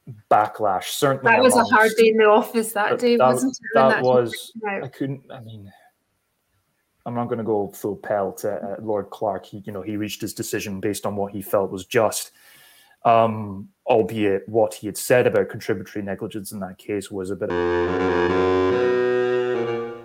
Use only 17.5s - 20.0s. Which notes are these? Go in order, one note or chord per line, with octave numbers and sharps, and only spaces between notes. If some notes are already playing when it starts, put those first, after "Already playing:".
Already playing: F2
F#2
F#2
F2
F#2
B2
A#2
A#2